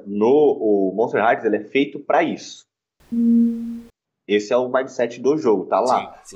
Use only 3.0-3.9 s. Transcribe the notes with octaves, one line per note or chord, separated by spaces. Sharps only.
A#3